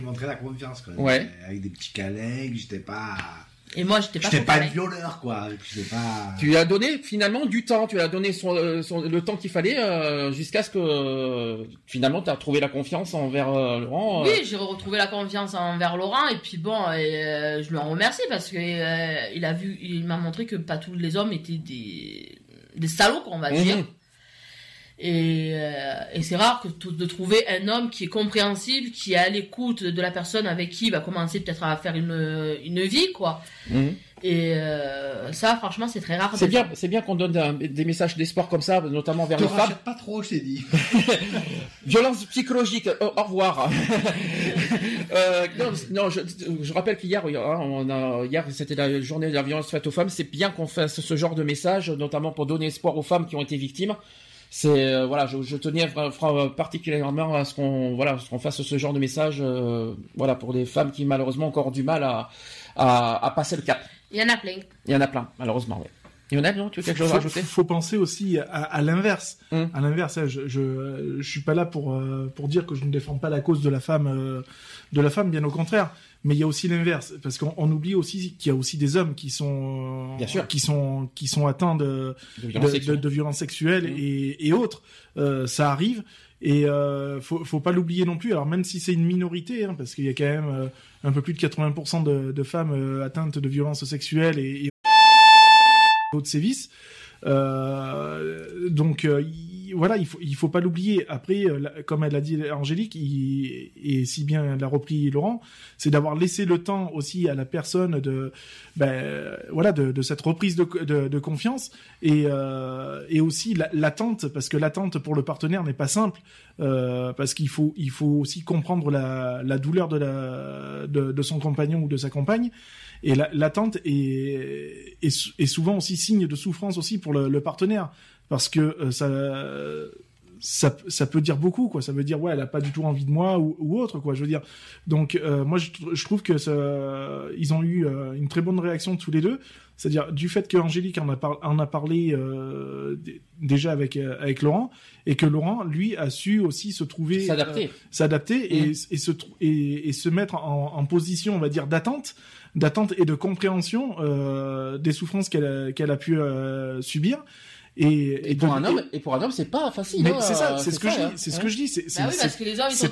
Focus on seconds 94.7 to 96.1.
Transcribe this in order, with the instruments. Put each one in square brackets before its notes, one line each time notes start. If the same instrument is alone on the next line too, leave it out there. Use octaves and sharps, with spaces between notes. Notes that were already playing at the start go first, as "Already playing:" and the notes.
[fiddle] A5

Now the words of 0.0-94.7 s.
montré la confiance, quoi. Ouais. Avec des petits câlins, que j'étais pas, et moi j'étais pas j'étais pas le violeur, quoi. J'étais pas, Tu lui as donné finalement du temps, tu lui as donné son, euh, son- le temps qu'il fallait euh, jusqu'à ce que euh, finalement tu as trouvé la confiance envers euh, Laurent. euh. Oui, j'ai retrouvé la confiance envers Laurent et puis bon, et, euh, je lui en remercie parce que euh, il a vu, il m'a montré que pas tous les hommes étaient des des salauds, qu'on va Mhm. dire. Et, euh, et c'est rare que de trouver un homme qui est compréhensible, qui est à l'écoute de la personne avec qui il va commencer peut-être à faire une une vie, quoi. Mhm. Et euh, ça, franchement, c'est très rare. C'est bien, c'est bien qu'on donne un- des messages d'espoir comme ça, notamment vers te les femmes. pas trop, je t'ai dit. Violence psychologique. au revoir. euh, non, non, je, je rappelle qu'hier, hein, on a, hier, c'était la journée de la violence faite aux femmes. C'est bien qu'on fasse ce genre de message, notamment pour donner espoir aux femmes qui ont été victimes. C'est euh, voilà, je, je tenais vra- vra- particulièrement à ce qu'on voilà, qu'on fasse ce genre de message, euh, voilà, pour des femmes qui malheureusement ont encore du mal à, à, à passer le cap. Il y en a plein. Il y en a plein, malheureusement. Lionel, non, tu veux quelque chose à faut, rajouter? faut penser aussi à, à l'inverse. À l'inverse, hein, je, je je suis pas là pour euh, pour dire que je ne défends pas la cause de la femme euh, de la femme, bien au contraire. Mais il y a aussi l'inverse, parce qu'on on oublie aussi qu'il y a aussi des hommes qui sont euh, Bien sûr. qui sont qui sont atteints de De violences sexuelles Mhm. et, et autres. Euh, ça arrive et euh, faut, faut pas l'oublier non plus. Alors même si c'est une minorité, hein, parce qu'il y a quand même euh, un peu plus de 80% de, de femmes euh, atteintes de violences sexuelles et, et